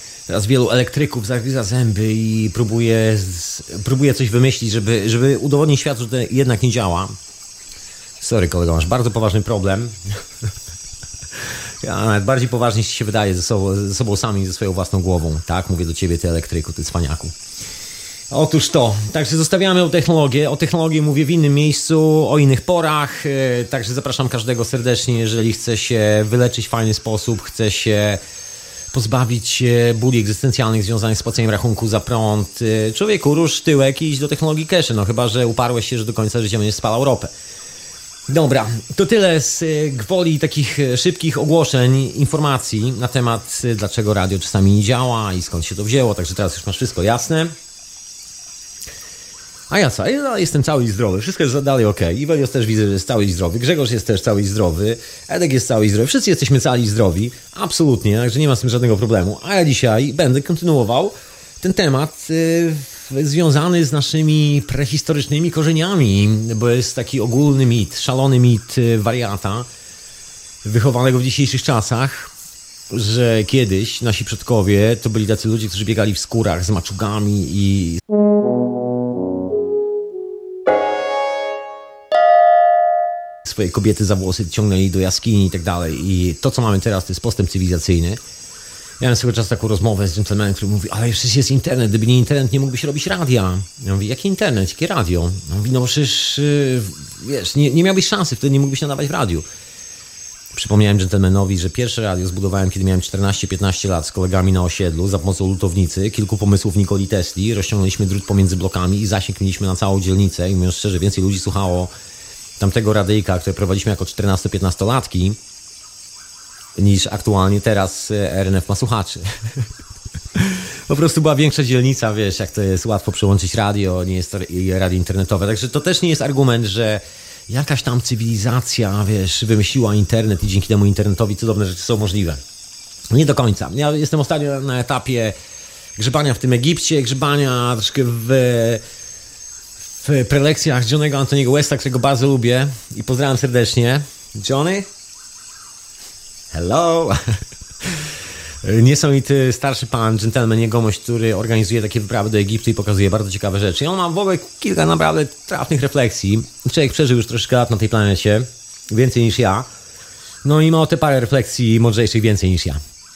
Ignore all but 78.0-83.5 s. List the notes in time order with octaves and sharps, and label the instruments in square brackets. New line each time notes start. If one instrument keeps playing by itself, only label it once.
[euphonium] G#3
B2
B2
F#2
G#4
F#4
[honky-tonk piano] D#4 G#4 [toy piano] C5 F#5 [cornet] C#5
[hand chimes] D#5 F5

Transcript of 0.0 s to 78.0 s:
Teraz wielu elektryków zagryza zęby i próbuje, próbuje coś wymyślić, żeby, żeby udowodnić światu, że to jednak nie działa. Sorry kolego, masz bardzo poważny problem. Ja nawet bardziej poważnie się wydaje ze sobą, ze sobą sami, ze swoją własną głową. Tak, mówię do ciebie, ty elektryku, ty cwaniaku. Otóż to, także zostawiamy o technologię. O technologii mówię w innym miejscu, o innych porach. E, także zapraszam każdego serdecznie, jeżeli chce się wyleczyć w fajny sposób, chce się pozbawić się bóli egzystencjalnych związanych z płaceniem rachunku za prąd. Y, człowieku, rusz tyłek i idź do technologii cache, no chyba, że uparłeś się, że do końca życia będziesz spalał ropę. Dobra, to tyle z y, gwoli takich y, szybkich ogłoszeń, informacji na temat dlaczego radio czasami nie działa i skąd się to wzięło, także teraz już masz wszystko jasne. A ja co? Ja jestem cały i zdrowy. Wszystko jest dalej ok. Iwelios też widzę, że jest cały i zdrowy. Grzegorz jest też cały i zdrowy. Edek jest cały i zdrowy. Wszyscy jesteśmy cali i zdrowi. Absolutnie, także nie ma z tym żadnego problemu. A ja dzisiaj będę kontynuował ten temat związany z naszymi prehistorycznymi korzeniami, bo jest taki ogólny mit, szalony mit y, wariata, wychowanego w dzisiejszych czasach, że kiedyś nasi przodkowie to byli tacy ludzie, którzy biegali w skórach z maczugami i